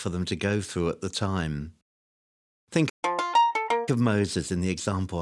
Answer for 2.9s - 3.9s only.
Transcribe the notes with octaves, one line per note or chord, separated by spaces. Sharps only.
F3
F4
A#5
A4
A#3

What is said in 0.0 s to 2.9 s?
for them to go through at the time. Think